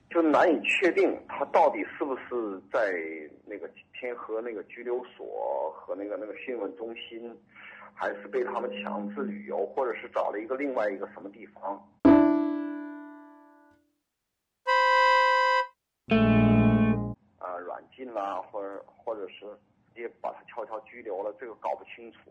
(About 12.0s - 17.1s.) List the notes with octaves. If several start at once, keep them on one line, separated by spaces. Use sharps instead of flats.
D4 E4
C5 B5
A#1 G#3 A3